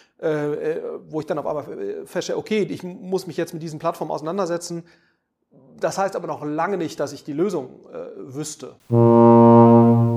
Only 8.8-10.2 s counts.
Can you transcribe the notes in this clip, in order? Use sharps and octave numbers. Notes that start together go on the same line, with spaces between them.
A#2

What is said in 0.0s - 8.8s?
äh, äh wo ich dann auf einmal feststelle, okay, ich muss mich jetzt mit diesen Plattformen auseinandersetzen das heißt aber noch lange nicht, dass ich die Lösung äh, wüsste.